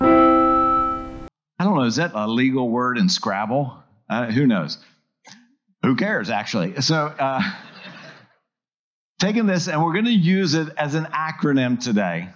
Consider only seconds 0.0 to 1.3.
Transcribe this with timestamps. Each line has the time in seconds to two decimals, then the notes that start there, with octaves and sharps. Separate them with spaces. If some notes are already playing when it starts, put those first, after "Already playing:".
0.01 C4 E4 E6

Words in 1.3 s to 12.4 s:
I don't know, is that a legal word in Scrabble? Uh, who knows? Who cares, actually? So, uh, taking this, and we're going to use it as an acronym today